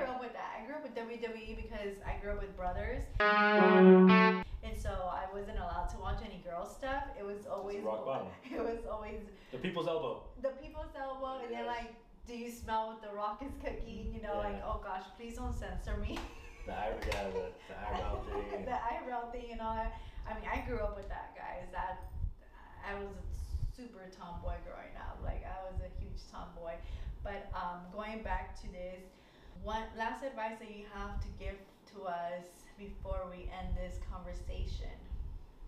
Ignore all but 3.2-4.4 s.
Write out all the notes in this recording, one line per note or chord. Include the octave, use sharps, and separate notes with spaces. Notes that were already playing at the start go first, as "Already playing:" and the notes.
Already playing: G#3
F#3
A3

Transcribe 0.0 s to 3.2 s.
grew up with that. I grew up with WWE because I grew up with brothers,